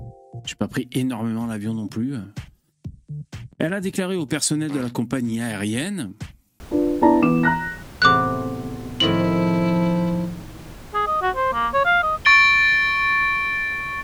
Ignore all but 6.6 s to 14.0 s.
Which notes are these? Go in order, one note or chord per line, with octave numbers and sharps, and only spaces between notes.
D4 F4 B4
B3 D4 E4 D5 A5 A#5
E3 B3 D6 E7
A#5 F#6 A#6
E2 A2 C3 D6 F#6
A2 D#3 F3 C4 E4 F#7
G#4
D#5
F#4
C5
A#3
C#5
F5
D#5
C#6 A6 D7 G7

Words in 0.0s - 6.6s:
J'ai pas pris énormément l'avion non plus. Elle a déclaré au personnel de la compagnie aérienne